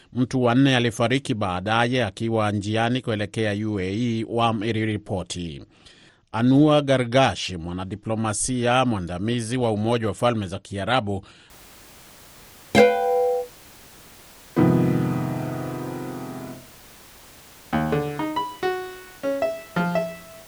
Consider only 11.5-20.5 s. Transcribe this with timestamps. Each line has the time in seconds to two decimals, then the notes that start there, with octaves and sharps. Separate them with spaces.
12.75 B4 C5 F5 G5
14.56 F2 G#2 C3 D#3 F3 B3
17.73 D#2
17.92 D3
18.19 D#4
18.36 B5
18.63 F#4
19.23 C#4
19.42 E5
19.76 F3
19.95 E5